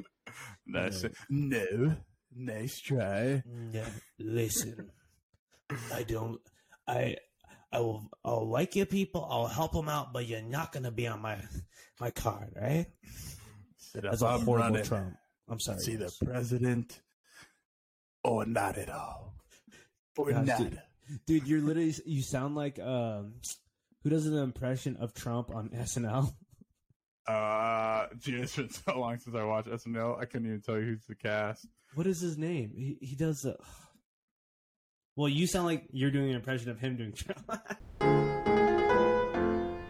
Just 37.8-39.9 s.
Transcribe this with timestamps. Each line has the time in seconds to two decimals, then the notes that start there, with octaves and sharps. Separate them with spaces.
38.01 D2 D3 F3 G#4
38.46 A2 G#3 G#4
38.57 G#4
38.67 F4
38.78 G#4
38.89 A2 F3 G#3 B4
39.34 F2 F3 A3 F4